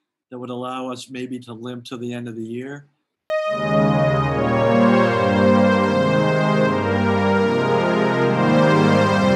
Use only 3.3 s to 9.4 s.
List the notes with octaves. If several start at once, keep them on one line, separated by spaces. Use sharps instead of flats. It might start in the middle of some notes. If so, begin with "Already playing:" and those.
Already playing: D#5
D#2 C#3 G#3
A#2 G3 A#3 C#5
C5
G2 G3 A#3 C5
C3 D#3 G#3
G2 G3 A#3 A#4
C3 F3 G#3
G#2 D#3 G3 A#3 C5
F2 C3 G3